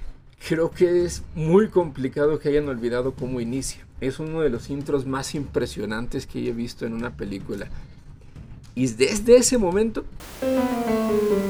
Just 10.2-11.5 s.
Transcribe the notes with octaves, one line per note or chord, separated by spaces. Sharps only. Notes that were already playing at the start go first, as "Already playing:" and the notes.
C4
B3
A#3
A3
G#3
G3